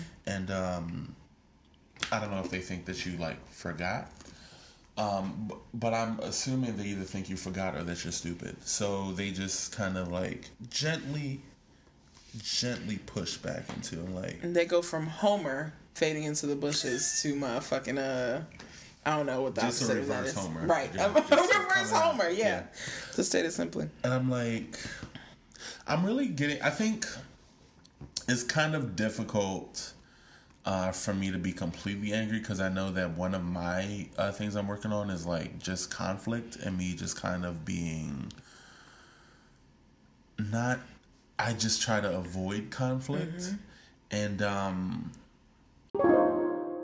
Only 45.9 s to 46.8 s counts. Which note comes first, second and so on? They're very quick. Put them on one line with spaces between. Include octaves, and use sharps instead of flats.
G4 C#5 F4 D#4 C5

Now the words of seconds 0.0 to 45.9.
And um, I don't know if they think that you like forgot. Um, but I'm assuming they either think you forgot or that you're stupid. So they just kind of like gently, gently push back into like And They go from Homer fading into the bushes to my fucking uh I don't know what the Just a opposite that reverse is. Homer. Right. Yeah, a just reverse. Homer, yeah. Yeah. To state it simply. And I'm like, I'm really getting. I think it's kind of difficult uh, for me to be completely angry because I know that one of my uh, things I'm working on is like just conflict and me just kind of being not. I just try to avoid conflict, and um,